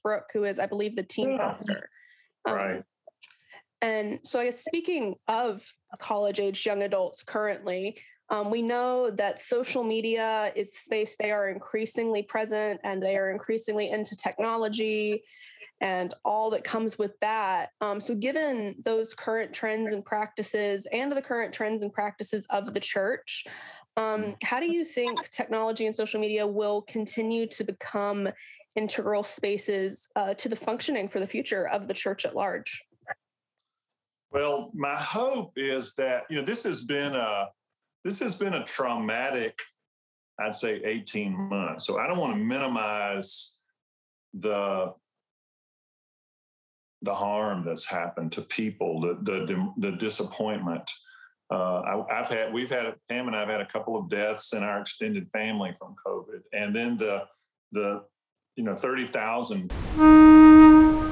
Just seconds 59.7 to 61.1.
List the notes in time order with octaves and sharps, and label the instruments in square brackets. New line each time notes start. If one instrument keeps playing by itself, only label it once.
[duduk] D#4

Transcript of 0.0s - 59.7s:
Brooke, who is, I believe, the team yeah. pastor. Um, right. And so, I guess speaking of college age young adults currently, um, we know that social media is space they are increasingly present and they are increasingly into technology and all that comes with that. Um, so, given those current trends and practices and the current trends and practices of the church, um, how do you think technology and social media will continue to become integral spaces uh, to the functioning for the future of the church at large? Well, my hope is that you know this has been a this has been a traumatic, I'd say, eighteen months. So I don't want to minimize the the harm that's happened to people, the the, the disappointment. Uh, I, have had we've had Pam and I've had a couple of deaths in our extended family from COVID, and then the the you know thirty thousand